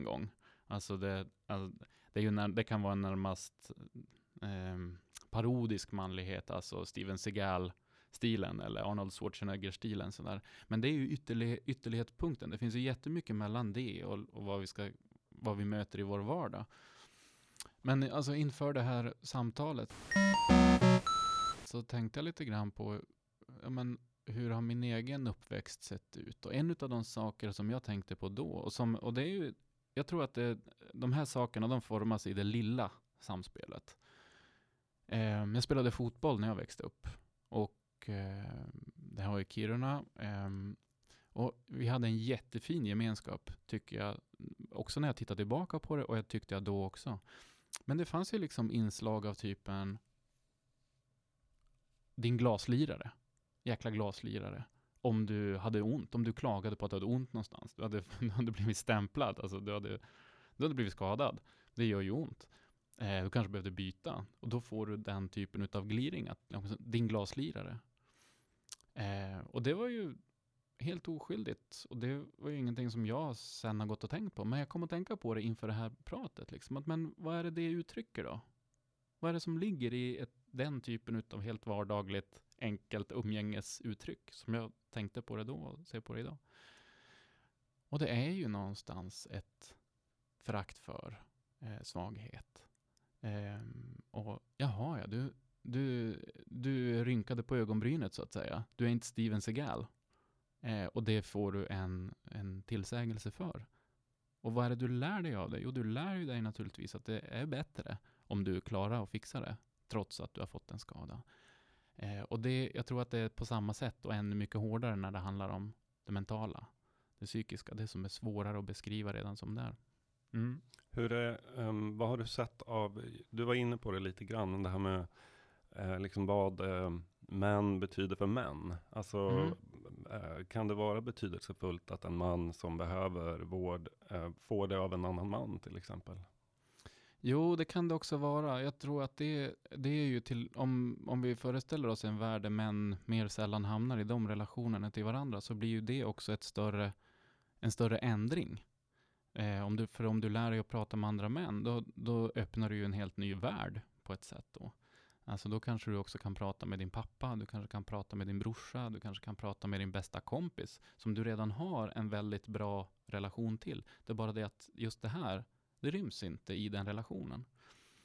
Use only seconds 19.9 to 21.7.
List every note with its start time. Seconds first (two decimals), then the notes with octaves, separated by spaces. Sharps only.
20.11 G3 A#6
20.34 A#5
20.49 C#2 F#3 B3
20.81 B2 F#3
21.07 E6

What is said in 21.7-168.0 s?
så tänkte jag lite grann på ja, men, hur har min egen uppväxt sett ut? Och en av de saker som jag tänkte på då, och, som, och det är ju, jag tror att det, de här sakerna de formas i det lilla samspelet. Eh, jag spelade fotboll när jag växte upp och eh, det här var i Kiruna. Eh, och vi hade en jättefin gemenskap, tycker jag, också när jag tittar tillbaka på det och jag tyckte jag då också. Men det fanns ju liksom inslag av typen din glaslirare, jäkla glaslirare. Om du hade ont, om du klagade på att du hade ont någonstans, du hade, du hade blivit stämplad, alltså du hade, du hade blivit skadad. Det gör ju ont. Eh, du kanske behövde byta och då får du den typen av gliring, att, din glaslirare. Eh, och det var ju helt oskyldigt. Och det var ju ingenting som jag sen har gått och tänkt på. Men jag kom att tänka på det inför det här pratet. Liksom. Att, men vad är det det uttrycker då? Vad är det som ligger i ett, den typen av helt vardagligt, enkelt umgängesuttryck som jag tänkte på det då och ser på det idag? Och det är ju någonstans ett förakt för eh, svaghet. Eh, och jaha, ja, du, du, du rynkade på ögonbrynet så att säga. Du är inte Steven Seagal. Eh, och det får du en, en tillsägelse för. Och vad är det du lär dig av det? Jo, du lär dig naturligtvis att det är bättre om du klarar att fixa det, trots att du har fått en skada. Eh, och det, jag tror att det är på samma sätt och ännu mycket hårdare när det handlar om det mentala, det psykiska, det som är svårare att beskriva redan som det är. Mm. Hur är, um, vad har du sett av, du var inne på det lite grann, det här med eh, liksom vad eh, män betyder för män. Alltså, mm. eh, kan det vara betydelsefullt att en man som behöver vård eh, får det av en annan man till exempel? Jo, det kan det också vara. Jag tror att det, det är ju till, om, om vi föreställer oss en värld där män mer sällan hamnar i de relationerna till varandra, så blir ju det också ett större, en större ändring. Eh, om du, för om du lär dig att prata med andra män, då, då öppnar du ju en helt ny värld på ett sätt då. Alltså då kanske du också kan prata med din pappa, du kanske kan prata med din brorsa, du kanske kan prata med din bästa kompis, som du redan har en väldigt bra relation till. Det är bara det att just det här, det ryms inte i den relationen.